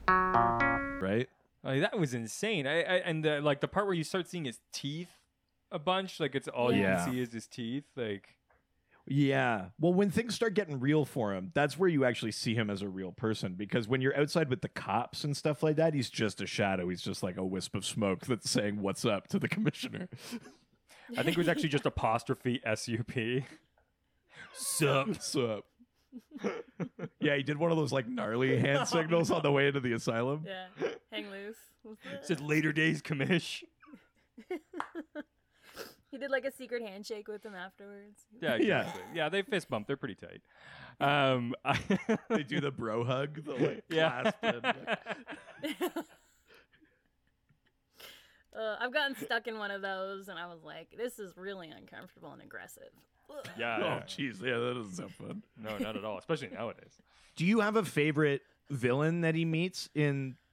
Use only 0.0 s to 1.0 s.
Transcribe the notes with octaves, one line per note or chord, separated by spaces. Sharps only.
F#3
A#2
C#4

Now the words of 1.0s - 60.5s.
right? Like, that was insane. I, I and the, like the part where you start seeing his teeth a bunch, like it's all you Yeah. can see is his teeth. Like Yeah. Well, when things start getting real for him, that's where you actually see him as a real person. Because when you're outside with the cops and stuff like that, he's just a shadow. He's just like a wisp of smoke that's saying "What's up" to the commissioner. I think it was actually just apostrophe SUP. S U P. Sup? What's up? yeah, he did one of those like gnarly hand signals on the way into the asylum. Yeah. Hang loose. What's that? Said later days commish. He did like a secret handshake with him afterwards. Yeah, Yeah. exactly. Yeah, they fist bump. They're pretty tight. Um, I, They do the bro hug, the like Yeah. clasp. And, Uh, I've gotten stuck in one of those, and I was like, "This is really uncomfortable and aggressive." Ugh. yeah, oh, yeah. jeez, yeah, that doesn't sound fun. no, not at all. Especially nowadays. Do you have a favorite villain that he meets in